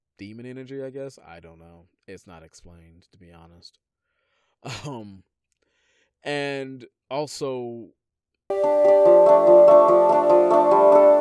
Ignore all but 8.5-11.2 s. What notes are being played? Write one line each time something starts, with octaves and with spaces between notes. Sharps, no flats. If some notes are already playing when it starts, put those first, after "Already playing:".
Already playing: G4 D5
D4
G4 D5
F3
A3 D4
F3
A3 D4
F3
A3 D4
F3
A3 D4
G3
D4 A4